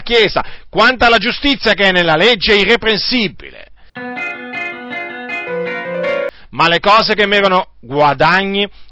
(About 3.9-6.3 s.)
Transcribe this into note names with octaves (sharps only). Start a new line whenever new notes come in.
B3
D4 F4 G#4
B3
D4 F4 G#4
B3
D4 F4 G#4
B3
D4 F4 G#4
F3 B4
A#3 C#4 F4 A#4
F3 C5
D5
A#3 C#4 F4 A#4 C#5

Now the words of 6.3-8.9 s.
Ma le cose che mi erano guadagni,